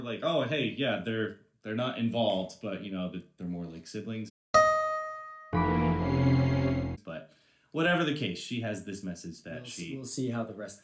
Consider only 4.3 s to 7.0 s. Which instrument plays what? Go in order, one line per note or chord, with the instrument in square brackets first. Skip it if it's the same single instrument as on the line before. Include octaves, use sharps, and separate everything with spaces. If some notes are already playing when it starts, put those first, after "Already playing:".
[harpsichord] D#5
[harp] F1 B5 D6 [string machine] E3 A#3
[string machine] C3 C#4 C7